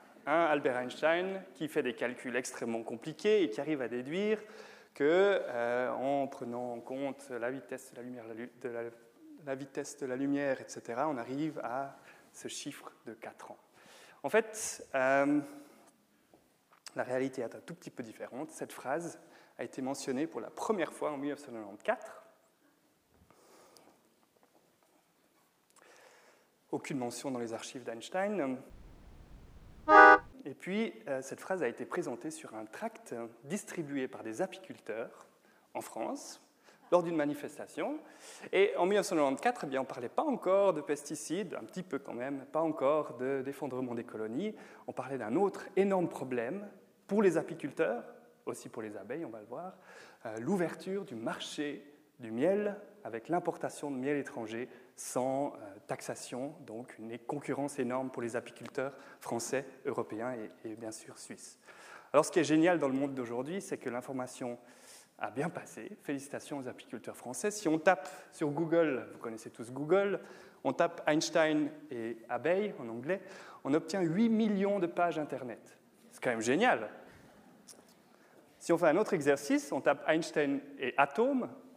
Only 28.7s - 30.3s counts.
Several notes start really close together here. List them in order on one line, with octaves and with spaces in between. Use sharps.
D#4 G#4 G4 B4